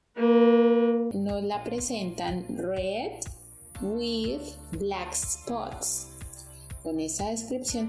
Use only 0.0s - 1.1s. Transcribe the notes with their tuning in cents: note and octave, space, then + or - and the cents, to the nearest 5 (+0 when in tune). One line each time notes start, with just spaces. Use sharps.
A#3 +0 B4 -40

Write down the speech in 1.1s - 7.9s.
nos la presentan red with black spots. Con esa descripción